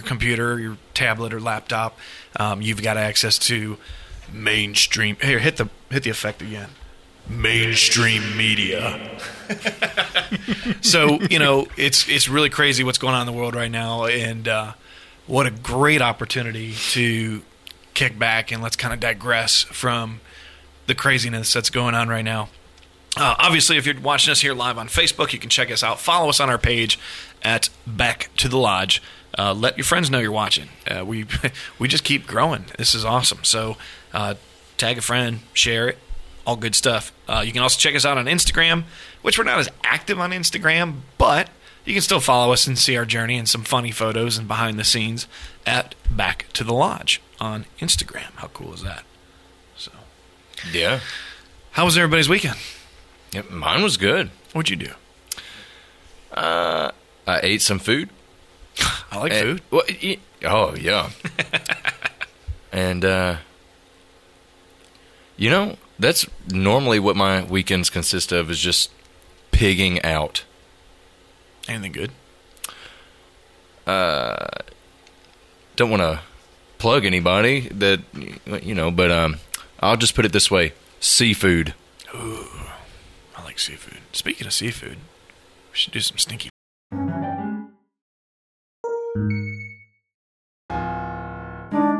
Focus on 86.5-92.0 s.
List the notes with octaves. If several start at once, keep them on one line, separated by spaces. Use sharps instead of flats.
G2 C#4
E3 F#3 C#4
G2 D5 G5
G3 G#3
A#4
G#2
C#7
D1 F3 G#5
G#3 D4 D#4 D5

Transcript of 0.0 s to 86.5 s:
computer, or your tablet or laptop, um, you've got access to mainstream. Here, hit the hit the effect again. Mainstream media. so you know it's it's really crazy what's going on in the world right now, and uh, what a great opportunity to kick back and let's kind of digress from the craziness that's going on right now. Uh, obviously, if you're watching us here live on Facebook, you can check us out. Follow us on our page at Back to the Lodge. Uh, let your friends know you're watching. Uh, we we just keep growing. This is awesome. So uh, tag a friend, share it, all good stuff. Uh, you can also check us out on Instagram, which we're not as active on Instagram, but you can still follow us and see our journey and some funny photos and behind the scenes at Back to the Lodge on Instagram. How cool is that? So, Yeah. how was everybody's weekend? Yeah. Mine was good. What'd you do? I ate some food. I like And- food. well, y- oh, yeah. and, uh, you know, that's normally what my weekends consist of is just pigging out. Anything good? Don't want to plug anybody that, you know, but um, I'll just put it this way seafood. I like seafood. Speaking of seafood, we should do some stinky